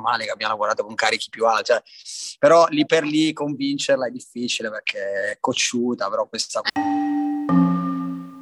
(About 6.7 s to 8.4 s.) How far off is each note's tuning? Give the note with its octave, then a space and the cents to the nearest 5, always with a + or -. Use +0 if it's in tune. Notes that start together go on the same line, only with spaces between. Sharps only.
D4 -5 G5 +0
F3 +0 C4 +45